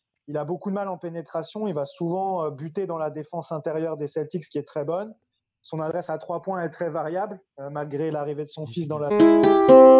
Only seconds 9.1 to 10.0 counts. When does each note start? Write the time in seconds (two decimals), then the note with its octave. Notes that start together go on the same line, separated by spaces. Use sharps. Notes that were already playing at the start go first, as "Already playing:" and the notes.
Already playing: G#3
9.20 E4
9.43 G4
9.68 C4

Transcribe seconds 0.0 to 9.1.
Il a beaucoup de mal en pénétration. Il va souvent buter dans la défense intérieure des Celtics, qui est très bonne. Son adresse à trois points est très variable, malgré l'arrivée de son fils dans la